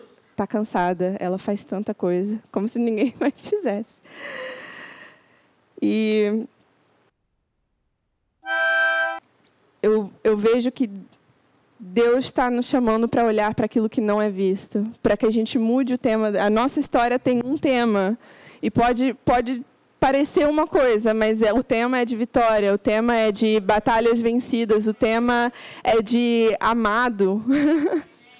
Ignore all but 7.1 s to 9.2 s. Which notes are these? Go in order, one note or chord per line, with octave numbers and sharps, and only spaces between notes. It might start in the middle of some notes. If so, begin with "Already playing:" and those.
E4 G5